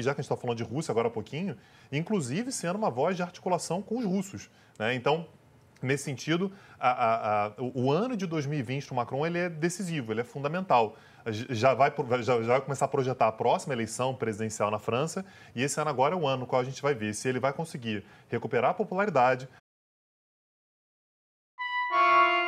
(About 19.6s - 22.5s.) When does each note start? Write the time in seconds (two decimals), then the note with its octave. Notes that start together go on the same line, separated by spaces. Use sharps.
21.59 B5
21.92 E4 F4 C#6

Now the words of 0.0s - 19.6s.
já que a gente está falando de Rússia agora há pouquinho, inclusive sendo uma voz de articulação com os russos. Né? Então, Nesse sentido, a, a, a, o ano de 2020 do Macron ele é decisivo, ele é fundamental. Já vai, já, vai começar a projetar a próxima eleição presidencial na França e esse ano agora é o ano no qual a gente vai ver se ele vai conseguir recuperar a popularidade,